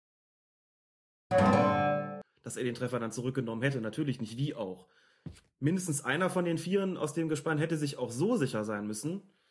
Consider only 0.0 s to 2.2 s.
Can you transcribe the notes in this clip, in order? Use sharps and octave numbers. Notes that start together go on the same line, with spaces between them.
F#3
G2
C4
D3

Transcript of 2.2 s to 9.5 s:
dass er den Treffer dann zurückgenommen hätte. Natürlich nicht wie auch. Mindestens einer von den Vieren aus dem Gespann hätte sich auch so sicher sein müssen,